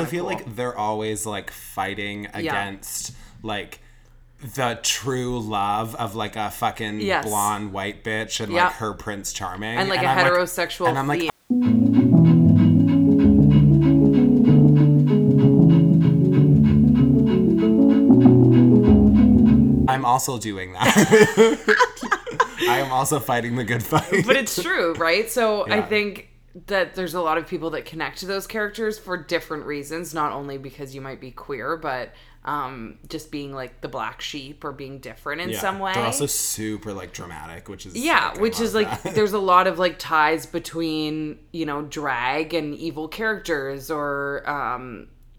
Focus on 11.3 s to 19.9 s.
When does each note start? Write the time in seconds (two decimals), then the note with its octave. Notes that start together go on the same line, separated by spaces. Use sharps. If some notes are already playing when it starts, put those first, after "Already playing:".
11.50 B3
11.65 A2
11.81 C#4
11.97 B2
12.12 E3
12.29 B3
12.44 G#2
12.60 E3
12.76 C#4
12.91 C#4
13.07 G#3
13.23 C#2
13.38 D3
13.54 D3
13.70 E4
13.85 C#4
14.01 G#3
14.17 B3
14.32 A3
14.47 D3
14.63 D4
14.80 D4
14.95 B3
15.10 G#3
15.27 C#3
15.42 C#3
15.57 E3
15.73 C#4
15.89 E3
16.04 C#3
16.21 F#3
16.36 D3
16.52 D2
16.68 D2
16.83 B3
16.99 C#3
17.15 A3
17.30 F#3
17.46 E4
17.62 A3
17.78 C#4
17.93 C#4
18.09 B2
18.25 B2
18.40 E4
18.56 B3
18.71 G#3
18.87 C#2
19.03 A2
19.18 B3
19.33 D2
19.49 C#3